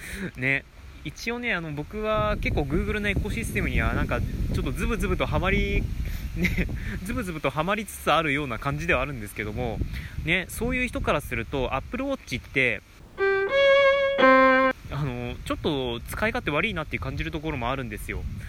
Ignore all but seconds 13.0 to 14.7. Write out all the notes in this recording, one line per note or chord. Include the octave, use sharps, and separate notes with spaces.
G4
C#5
C4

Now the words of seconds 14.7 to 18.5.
あの、ちょっと使い勝手悪いなって感じるところもあるんですよ。